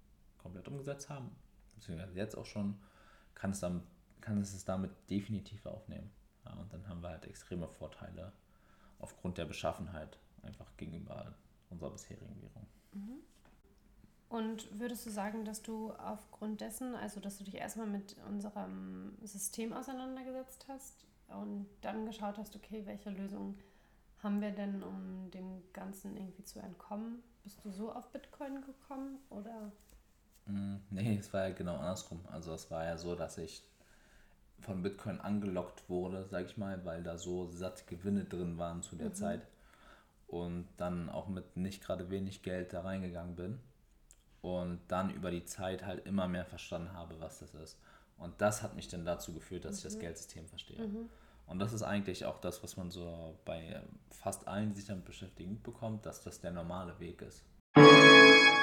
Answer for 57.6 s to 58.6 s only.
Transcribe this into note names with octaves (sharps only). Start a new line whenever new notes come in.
D3 C#4 A4 B4 G#5 C#6 G#6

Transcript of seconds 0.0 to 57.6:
komplett umgesetzt haben, beziehungsweise jetzt auch schon, kann es, dann, kann es es damit definitiv aufnehmen. Ja, und dann haben wir halt extreme Vorteile aufgrund der Beschaffenheit einfach gegenüber unserer bisherigen Währung. Mhm. Und würdest du sagen, dass du aufgrund dessen, also dass du dich erstmal mit unserem System auseinandergesetzt hast und dann geschaut hast, okay, welche Lösung haben wir denn, um dem Ganzen irgendwie zu entkommen? Bist du so auf Bitcoin gekommen oder? Mm, nee, es war ja genau andersrum. Also es war ja so, dass ich von Bitcoin angelockt wurde, sag ich mal, weil da so satte Gewinne drin waren zu der mhm. Zeit und dann auch mit nicht gerade wenig Geld da reingegangen bin und dann über die Zeit halt immer mehr verstanden habe, was das ist. Und das hat mich dann dazu geführt, dass mhm. ich das mhm. Geldsystem verstehe. Mhm. Und das ist eigentlich auch das, was man so bei fast allen, die sich damit beschäftigen, bekommt, dass das der normale Weg ist.